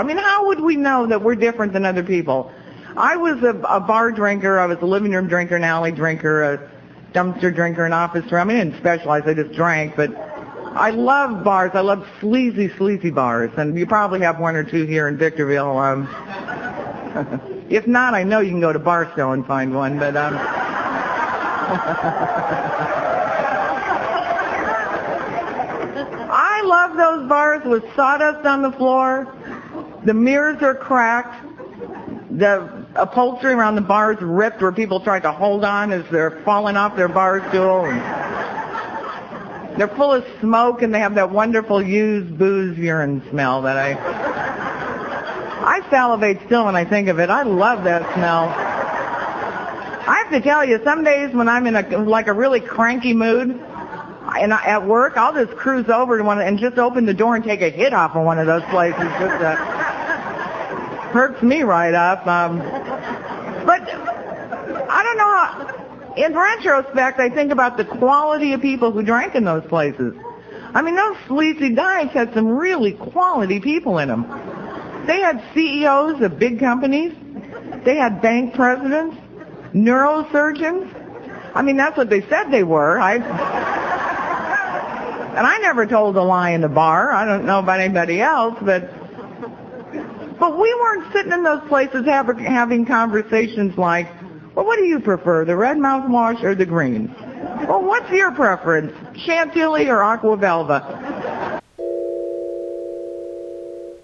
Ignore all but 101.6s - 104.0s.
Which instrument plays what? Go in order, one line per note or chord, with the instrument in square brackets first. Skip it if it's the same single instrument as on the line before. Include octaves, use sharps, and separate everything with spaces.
[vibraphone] F4 G#4 A#4 B4 C#5 E5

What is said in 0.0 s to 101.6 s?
I mean, how would we know that we're different than other people? I was a, a bar drinker. I was a living room drinker, an alley drinker, a dumpster drinker, an office drinker. I mean, I didn't specialize. I just drank. But I love bars. I love sleazy, sleazy bars. And you probably have one or two here in Victorville. Um, if not, I know you can go to Barstow and find one, but um I love those bars with sawdust on the floor. The mirrors are cracked. The upholstery around the bars ripped where people try to hold on as they're falling off their bar stool. And they're full of smoke and they have that wonderful used booze urine smell that I I salivate still when I think of it. I love that smell. I have to tell you, some days when I'm in a like a really cranky mood, and I, at work, I'll just cruise over to one and just open the door and take a hit off of one of those places. Just uh, perks me right up. Um, but I don't know how. In retrospect, I think about the quality of people who drank in those places. I mean, those sleazy dives had some really quality people in them. They had CEOs of big companies. They had bank presidents, neurosurgeons. I mean, that's what they said they were. I, and I never told a lie in the bar. I don't know about anybody else, but but we weren't sitting in those places having, conversations like, well, what do you prefer, the red mouthwash or the green? Well, what's your preference, Chantilly or Aqua Velva?